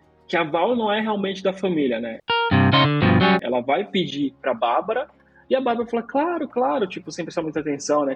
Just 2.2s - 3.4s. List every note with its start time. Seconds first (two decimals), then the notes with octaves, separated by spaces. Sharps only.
2.30 A#4
2.51 G2 C3
2.73 C#3 C#4 D#4 C#5 C6
2.84 D3
3.02 G2 B2 F3
3.21 F#3 G3 C#4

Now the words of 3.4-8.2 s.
Ela vai pedir para Bárbara e a Bárbara fala, claro, claro, tipo, sem prestar muita atenção, né?